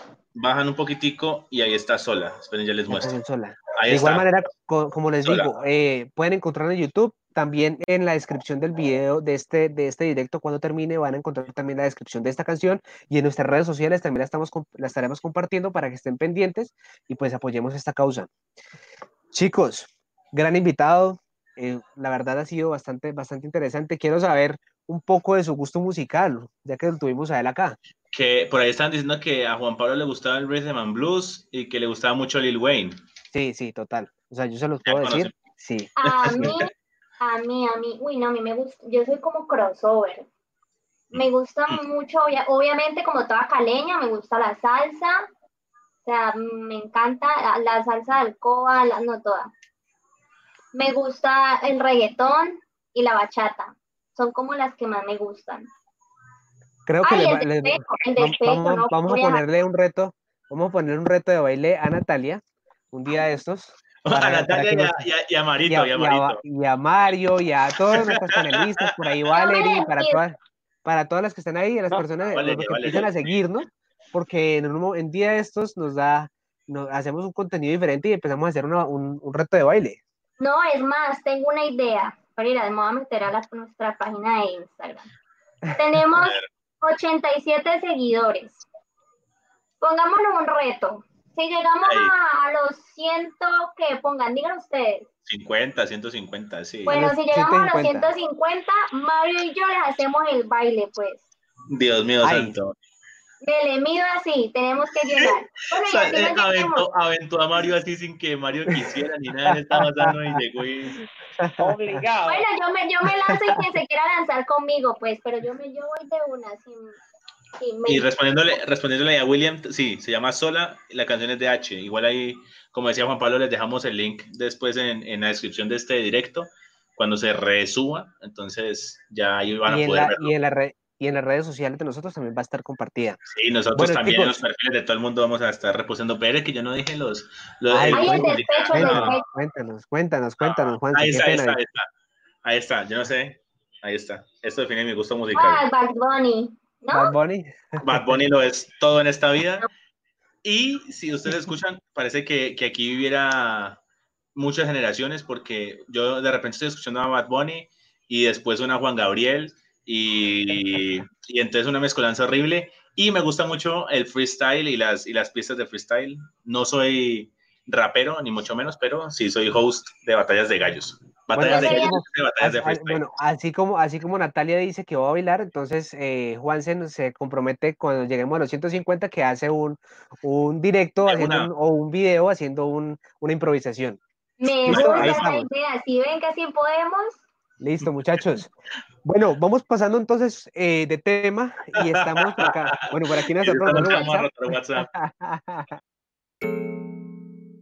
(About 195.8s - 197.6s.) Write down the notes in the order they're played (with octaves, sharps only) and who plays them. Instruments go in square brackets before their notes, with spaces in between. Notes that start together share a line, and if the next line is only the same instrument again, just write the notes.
[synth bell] F3 G#3 B3 G#4 A4 C#7